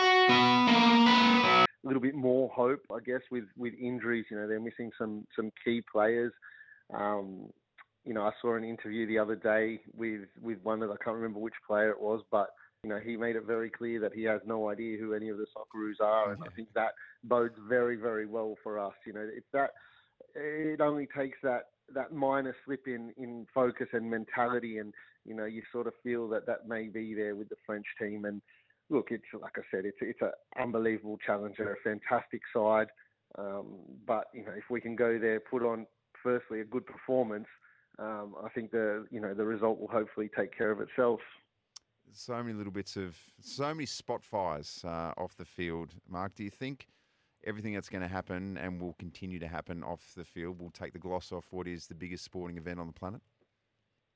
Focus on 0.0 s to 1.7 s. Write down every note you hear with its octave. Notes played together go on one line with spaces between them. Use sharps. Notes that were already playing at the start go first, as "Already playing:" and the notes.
Already playing: F#4
B3
A#3
B4
F#3